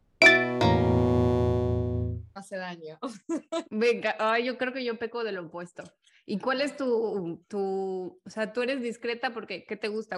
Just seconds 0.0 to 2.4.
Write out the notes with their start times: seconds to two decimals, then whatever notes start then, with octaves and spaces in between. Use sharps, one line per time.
0.22 B2 E4 F#4 E5 A6 D7
0.61 E2 A2 A#3 C#4 A#5